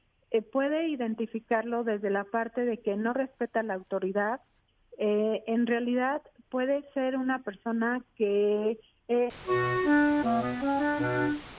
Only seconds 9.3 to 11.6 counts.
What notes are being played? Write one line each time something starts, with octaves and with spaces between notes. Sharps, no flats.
B2 F#4
D4
B2 A#3
B3
C#4
D4
B2 D4